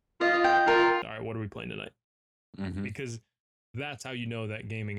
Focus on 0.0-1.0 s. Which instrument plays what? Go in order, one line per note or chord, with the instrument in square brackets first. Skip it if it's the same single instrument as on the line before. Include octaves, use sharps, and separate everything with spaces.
[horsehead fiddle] F4 [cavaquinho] D#5
[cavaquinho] G5
[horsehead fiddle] F4 [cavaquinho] A#4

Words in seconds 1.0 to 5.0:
all right what are we playing tonight Mm-hmm. because that's how you know that gaming